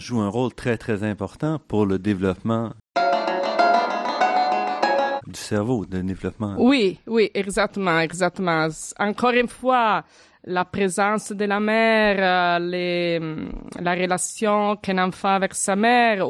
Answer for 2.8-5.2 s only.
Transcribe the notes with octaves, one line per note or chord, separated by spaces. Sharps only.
F#3 F5
A3 D4
F#3
A3 D4
G#3 F5
B3 D4
G#3
B3 D4
G#3 F#5
D4
G#3
D4
F#3 G#5
C#4